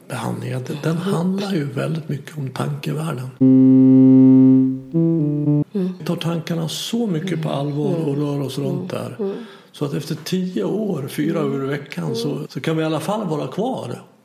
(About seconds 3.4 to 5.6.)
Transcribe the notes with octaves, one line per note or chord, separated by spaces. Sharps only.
C3
E3
D3
D3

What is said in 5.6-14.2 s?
Mm. Vi tar tankarna så mycket på allvar och mm. rör oss runt där. Mm. Så att efter tio år, fyra mm. i veckan så, så kan vi i alla fall vara kvar.